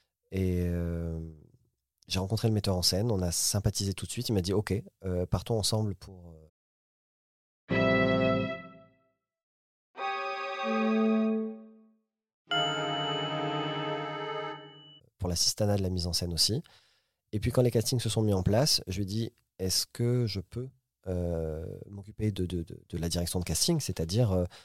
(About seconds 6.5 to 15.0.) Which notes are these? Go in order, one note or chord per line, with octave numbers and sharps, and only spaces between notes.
A1 C3 F3 G3 E5
G4 C#5 D#6
A3
F#2 D3 D#3 D#4 G#4 A4 F5 F#7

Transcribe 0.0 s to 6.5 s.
Et euh, j'ai rencontré le metteur en scène, on a sympathisé tout de suite. Il m'a dit, ok, euh, partons ensemble pour,